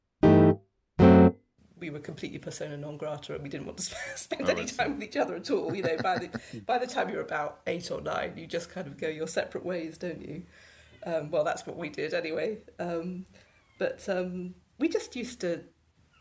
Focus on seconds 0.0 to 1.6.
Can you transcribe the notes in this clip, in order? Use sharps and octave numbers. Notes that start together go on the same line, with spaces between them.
G2 E3 A3 D#4 G4
F#2 F#3 A3 C4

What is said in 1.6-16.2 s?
we were completely persona non grata and we didn't want to spend Oh, any time with each other at all. You know, by the by the time you're about eight or nine, you just kind of go your separate ways, don't you? Um, well, that's what we did anyway. Um, but um, we just used to.